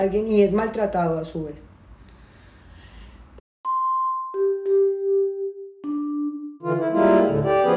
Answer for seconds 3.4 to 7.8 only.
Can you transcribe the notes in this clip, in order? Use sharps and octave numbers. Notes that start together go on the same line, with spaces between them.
C6
G4
G4
D4
D3 E3 F4
E4
G3 G#3 A#3 E4 F4
D2 A2 D3
G4 D5
F3 B3 C#4 G#4 B4